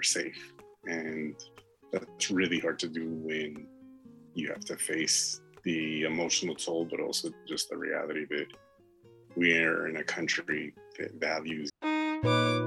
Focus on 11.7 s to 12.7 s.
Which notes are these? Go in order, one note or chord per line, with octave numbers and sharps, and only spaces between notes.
D#4
A#2 D#4 B4 C#5 D6